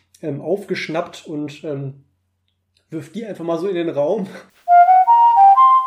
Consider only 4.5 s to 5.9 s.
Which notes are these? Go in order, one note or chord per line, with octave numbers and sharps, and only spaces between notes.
F5
F#5
A#5
G5
C6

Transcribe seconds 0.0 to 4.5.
ähm, aufgeschnappt und ähm, wirft die einfach mal so in den Raum